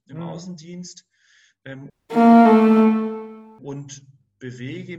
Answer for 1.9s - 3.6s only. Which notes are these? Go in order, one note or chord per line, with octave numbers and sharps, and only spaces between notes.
A#3
A3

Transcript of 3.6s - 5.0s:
und bewege